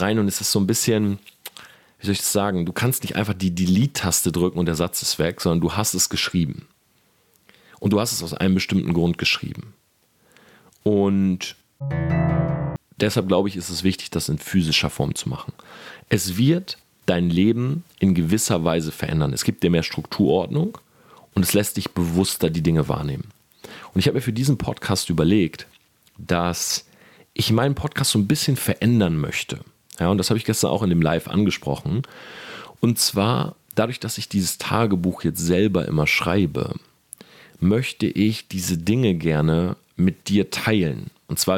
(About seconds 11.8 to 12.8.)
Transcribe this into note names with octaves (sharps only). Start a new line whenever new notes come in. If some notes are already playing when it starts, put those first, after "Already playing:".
Already playing: C#3
E2
E1 E5
D2
E1